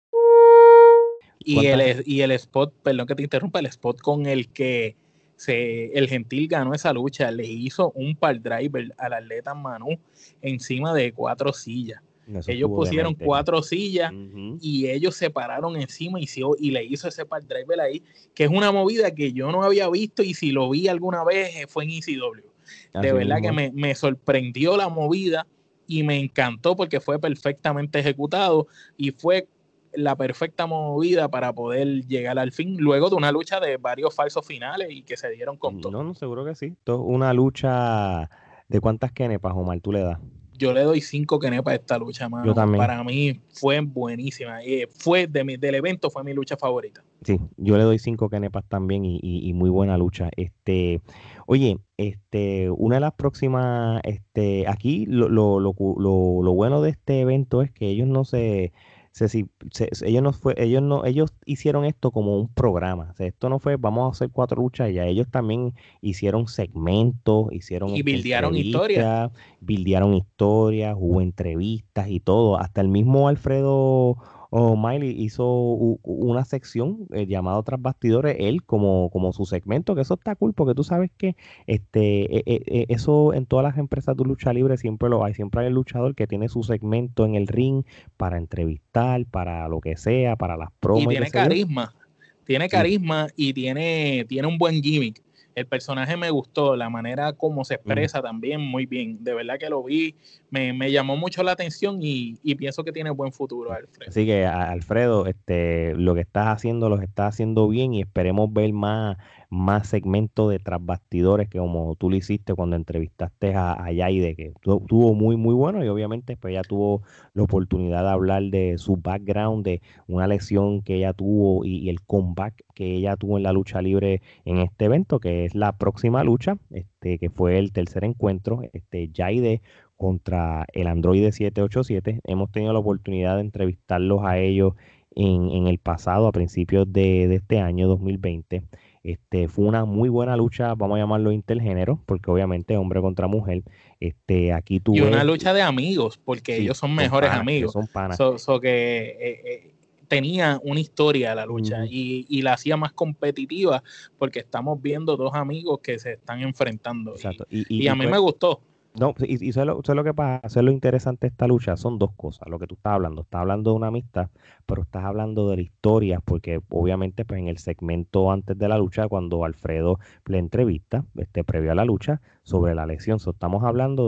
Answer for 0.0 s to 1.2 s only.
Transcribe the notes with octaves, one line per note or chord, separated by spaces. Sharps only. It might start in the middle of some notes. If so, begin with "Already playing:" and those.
A#4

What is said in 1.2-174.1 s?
y el, y el spot, perdón que te interrumpa, el spot con el que se, el Gentil ganó esa lucha, le hizo un par driver al atleta Manu encima de cuatro sillas. ellos pusieron cuatro sillas y ellos se pararon encima y, y le hizo ese par driver ahí, que es una movida que yo no había visto y si lo vi alguna vez eh, fue en ECW. de verdad que me, me sorprendió la movida y me encantó porque fue perfectamente ejecutado y fue la perfecta movida para poder llegar al fin, luego de una lucha de varios falsos finales y que se dieron con todo. No, no, seguro que sí. una lucha de cuántas kenepas, Omar, tú le das. Yo le doy cinco kenepas a esta lucha, mano. Yo también. Para mí fue buenísima. y fue de mi, del evento fue mi lucha favorita. Sí, yo le doy cinco kenepas también y, muy buena lucha. Este, oye, este, una de las próximas, este, aquí lo, lo, lo, lo bueno de este evento es que ellos no se se, ellos no fue, ellos no, ellos hicieron esto como un programa. esto no fue vamos a hacer cuatro luchas ya. Ellos también hicieron segmentos, hicieron y bildearon historias, bildearon historias, hubo entrevistas y todo. Hasta el mismo Alfredo o Miley hizo una sección eh, llamada Tras Bastidores, él como, como su segmento, que eso está cool, porque tú sabes que este e, e, e, eso en todas las empresas de lucha libre siempre lo hay, siempre hay el luchador que tiene su segmento en el ring para entrevistar, para lo que sea, para las promos. Y tiene carisma, tiene carisma y tiene, tiene un buen gimmick el personaje me gustó, la manera como se expresa también muy bien. De verdad que lo vi, me, llamó mucho la atención y, pienso que tiene buen futuro, Alfredo. Así que, Alfredo, este, lo que estás haciendo lo estás haciendo bien y esperemos ver más, más segmentos de tras bastidores que como tú lo hiciste cuando entrevistaste a, a Yaide, que tuvo muy, muy bueno y obviamente pues ella tuvo la oportunidad de hablar de su background, de una lesión que ella tuvo y, el comeback que ella tuvo en la lucha libre en este evento, que es la próxima lucha, este, que fue el tercer encuentro, este, Yaide contra el Android 787. Hemos tenido la oportunidad de entrevistarlos a ellos en, en el pasado, a principios de, de este año 2020. Este, fue una muy buena lucha, vamos a llamarlo intergénero, porque obviamente hombre contra mujer. Este, aquí tuve, y una lucha de amigos, porque ellos son mejores amigos. Son panas. So, que eh, eh, tenía una historia la lucha y, la hacía más competitiva, porque estamos viendo dos amigos que se están enfrentando. Y, a mí me gustó. No, y, y lo, lo, que pasa, lo interesante de esta lucha, son dos cosas, lo que tú estás hablando, estás hablando de una amistad, pero estás hablando de la historia, porque obviamente pues en el segmento antes de la lucha, cuando Alfredo le entrevista, este, previo a la lucha, sobre la lesión, estamos hablando